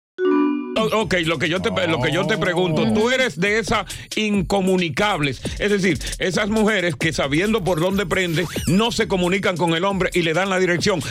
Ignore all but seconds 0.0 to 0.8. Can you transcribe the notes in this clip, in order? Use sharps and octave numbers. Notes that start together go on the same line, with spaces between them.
F#4
D4
B3